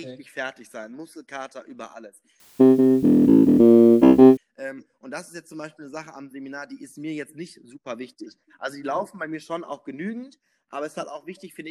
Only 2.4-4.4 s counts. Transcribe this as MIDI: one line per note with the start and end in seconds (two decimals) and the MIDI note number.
2.60 2.73 48
2.78 2.96 48
3.03 3.27 28
3.27 3.42 33
3.46 3.55 28
3.59 3.95 46
4.02 4.12 36
4.18 4.30 48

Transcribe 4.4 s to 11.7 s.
Ähm, und das ist jetzt zum Beispiel eine Sache am Seminar, die ist mir jetzt nicht super wichtig. Also die laufen bei mir schon auch genügend, aber es ist halt auch wichtig, finde